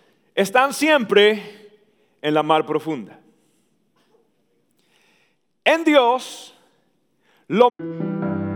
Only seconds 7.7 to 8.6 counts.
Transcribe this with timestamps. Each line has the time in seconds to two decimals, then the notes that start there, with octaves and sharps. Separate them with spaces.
7.79 E3
8.00 G3
8.22 G2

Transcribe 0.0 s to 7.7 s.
están siempre en la mar profunda. En Dios, lo